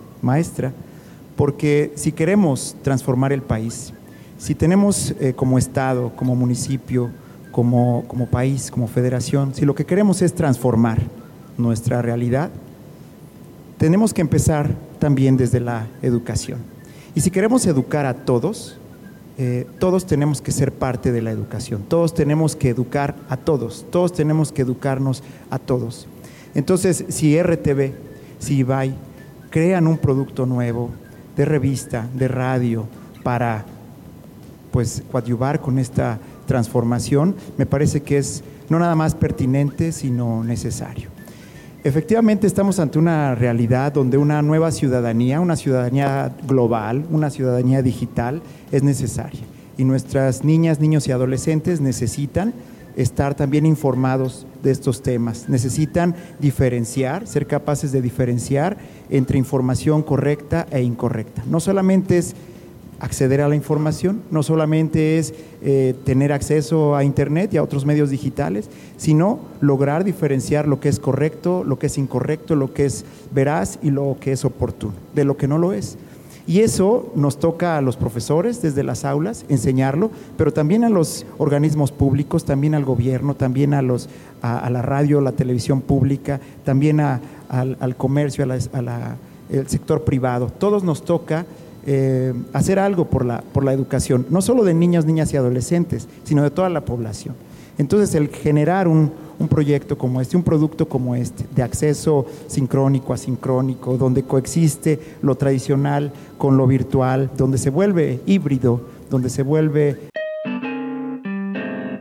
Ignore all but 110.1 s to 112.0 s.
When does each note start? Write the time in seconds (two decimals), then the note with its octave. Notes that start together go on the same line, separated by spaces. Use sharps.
110.16 D#5
110.45 D3 G3 B3 D4
110.62 D3 C4 C#4 A#4 G#5
111.25 G3
111.55 G2 B2 D3 G#3 A3 C4